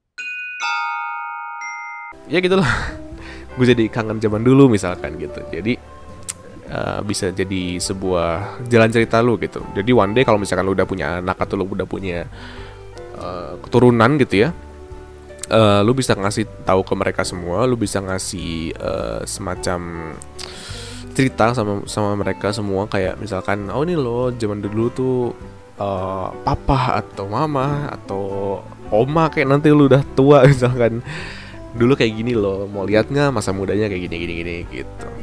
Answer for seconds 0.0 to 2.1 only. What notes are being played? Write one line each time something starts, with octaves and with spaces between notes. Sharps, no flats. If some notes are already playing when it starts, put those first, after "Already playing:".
F#6 D#7 F7
G#5 A#5 D#6 F6 C#7
C7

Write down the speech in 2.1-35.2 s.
ya gitulah gue jadi kangen zaman dulu misalkan gitu. Jadi uh, bisa jadi sebuah jalan cerita lu gitu. Jadi one day kalau misalkan lu udah punya anak atau lu udah punya uh, keturunan gitu ya uh, lu bisa ngasih tahu ke mereka semua lu bisa ngasih uh, semacam cerita sama sama mereka semua kayak misalkan oh ini lo zaman dulu tuh uh, papa atau mama atau oma kayak nanti lu udah tua misalkan. Dulu kayak gini loh mau lihat nggak masa mudanya kayak gini gini gini gitu.